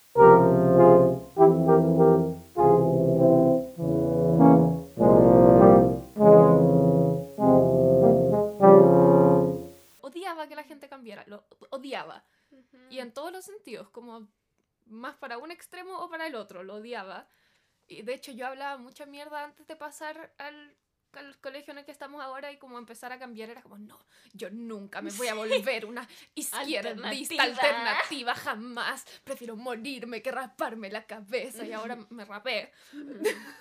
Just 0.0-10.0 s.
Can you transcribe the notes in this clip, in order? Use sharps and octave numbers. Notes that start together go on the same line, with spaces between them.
C#2 C3 F3 G4 A#4
F4 G#4
F2 E3 E4 G4
G4 A#4
G4 A#4
C#2 C3 E3 F4 G#4
C4 E4
E2 C#3 E3
A#3 C#4
C2 A#2 F3 G#3
G3 A#3
F2 C#3 E3 G#3
E2 C3 F3 G#3 C4
G3 A#3
G#3
F2 C#3 F3 G3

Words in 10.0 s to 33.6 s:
odiaba que la gente cambiara, lo odiaba. Y en todos los sentidos, como más para un extremo o para el otro, lo odiaba. Y de hecho yo hablaba mucha mierda antes de pasar al, al colegio en el que estamos ahora y como empezar a cambiar era como, no, yo nunca me voy a volver una izquierdista Alternativa. alternativa, jamás. Prefiero morirme que raparme la cabeza y ahora me rapé.